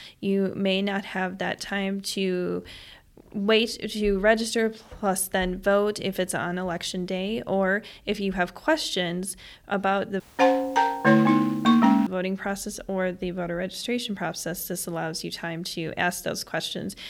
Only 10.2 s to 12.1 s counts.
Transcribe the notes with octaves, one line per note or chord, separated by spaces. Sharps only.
C#4 C5 F#5 A5 C6
A#4 G5 A5 A#5
D3 A3 E4 C#5 C6
B3 D#4 C6
A#3 D#4 C#6
G#3 C#4 G5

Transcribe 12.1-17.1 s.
voting process or the voter registration process this allows you time to ask those questions